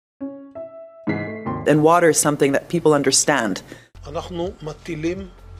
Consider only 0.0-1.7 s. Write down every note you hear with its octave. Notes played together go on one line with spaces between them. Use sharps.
C#4
E5
G#2 E3 G#4 B6 C7
A3
G#1 D#2 C6